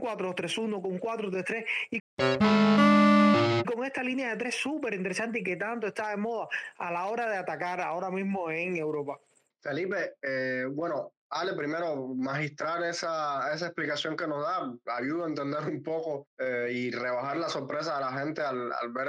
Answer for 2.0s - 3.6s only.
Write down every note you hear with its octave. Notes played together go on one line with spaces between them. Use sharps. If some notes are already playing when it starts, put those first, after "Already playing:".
C3 C#5
G#3 A3 B5
D4
F4 D5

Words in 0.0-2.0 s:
4-3-1, con 4-3-3 y